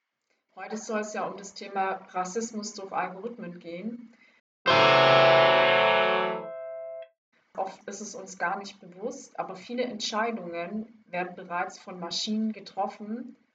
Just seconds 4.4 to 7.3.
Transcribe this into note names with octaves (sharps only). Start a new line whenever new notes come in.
E3 F#3 A3 C5 E5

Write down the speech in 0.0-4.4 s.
Heute soll es ja um das Thema Rassismus durch Algorithmen gehen.